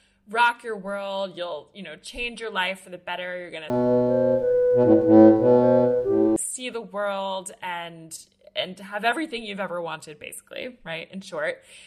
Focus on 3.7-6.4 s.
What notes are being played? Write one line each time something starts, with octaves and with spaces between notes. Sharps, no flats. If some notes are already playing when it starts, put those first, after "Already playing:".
Already playing: B2 B4
C5
B4
B2
A2
A2
B2 B4
C5
B4
A2 G4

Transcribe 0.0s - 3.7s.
rock your world, you'll, you know, change your life for the better, you're going to